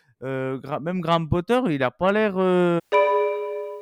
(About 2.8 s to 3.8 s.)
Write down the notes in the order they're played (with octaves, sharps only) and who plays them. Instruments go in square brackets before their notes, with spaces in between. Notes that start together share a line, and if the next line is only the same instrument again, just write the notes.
[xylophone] G#4 D5 B5 D7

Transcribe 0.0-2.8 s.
même Graham Potter, il a pas l'air